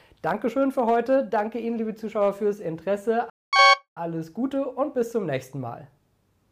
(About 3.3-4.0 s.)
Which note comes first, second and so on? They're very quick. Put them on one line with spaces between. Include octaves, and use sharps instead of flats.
C#6 G5 C#5